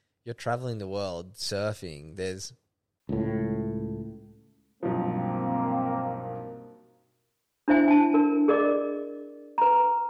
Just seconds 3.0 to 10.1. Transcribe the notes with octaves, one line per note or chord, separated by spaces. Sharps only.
C#2 A2
B1 G2 F3 A#3 C4
D4 E4 C5 E5 G#5
G#5 A5
D4 A#4
G#4 A#4 D5 D#5 D6
B4 A#5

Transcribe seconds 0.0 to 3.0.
you're traveling the world surfing. There's